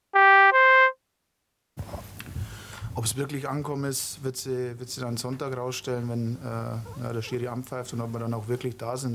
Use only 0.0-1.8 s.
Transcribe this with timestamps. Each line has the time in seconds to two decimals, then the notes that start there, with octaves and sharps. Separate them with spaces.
0.15 G4
0.53 C5